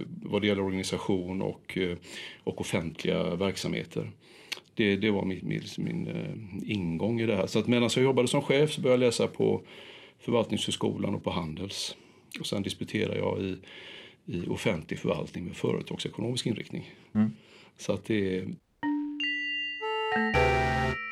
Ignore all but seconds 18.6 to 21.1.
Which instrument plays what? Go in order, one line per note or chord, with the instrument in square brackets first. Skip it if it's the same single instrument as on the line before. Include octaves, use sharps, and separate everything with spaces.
[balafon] D4
[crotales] B6 F7
[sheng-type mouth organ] A4
[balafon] A3 F#5 [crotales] A#6
[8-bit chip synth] D2 C3 [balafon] G#4 B4 A5 [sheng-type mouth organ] G5 [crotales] E6 D7